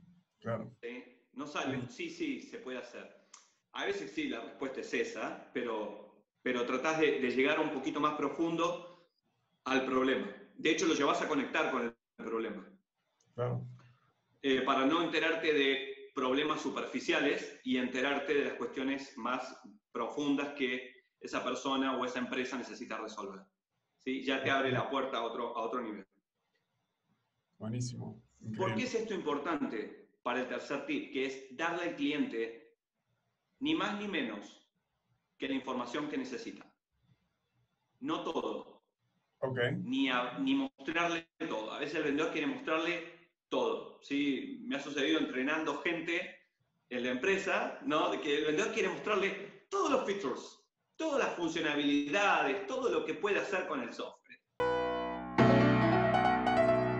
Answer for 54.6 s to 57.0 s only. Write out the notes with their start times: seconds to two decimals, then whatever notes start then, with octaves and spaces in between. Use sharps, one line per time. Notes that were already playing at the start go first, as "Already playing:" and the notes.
Already playing: B1 B4
55.38 B1 B2 A3
55.49 C#4
55.60 D4
55.81 E4
55.92 F#4
56.04 E5
56.14 F#5
56.25 F#5
56.47 F#5
56.57 E5
56.68 E5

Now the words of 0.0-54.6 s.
claro. No sale, sí, sí, se puede hacer. A veces sí, la respuesta es esa, pero, pero tratás de, de llegar un poquito más profundo al problema. De hecho, lo llevas a conectar con el problema. Eh, para no enterarte de problemas superficiales y enterarte de las cuestiones más profundas que esa persona o esa empresa necesita resolver. ¿Sí? Ya te abre la puerta a otro, a otro nivel. Buenísimo. ¿Por qué es esto importante para el tercer tip? Que es darle al cliente ni más ni menos que la información que necesita. No todo, ni, ni mostrarle todo. A veces el vendedor quiere mostrarle todo. ¿sí? Me ha sucedido entrenando gente en la empresa, ¿no? De que el vendedor quiere mostrarle todos los features, todas las funcionalidades, todo lo que puede hacer con el software.